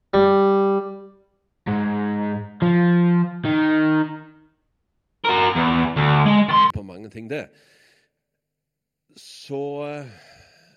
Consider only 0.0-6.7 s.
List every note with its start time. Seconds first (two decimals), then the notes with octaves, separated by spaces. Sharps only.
0.14 G3
1.67 G#2
2.62 F3
3.45 D#3
5.24 F#4 A#4
5.55 E2
5.96 D2
6.26 G#3
6.48 D#3 C6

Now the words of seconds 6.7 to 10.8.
på mange ting, det, så uh,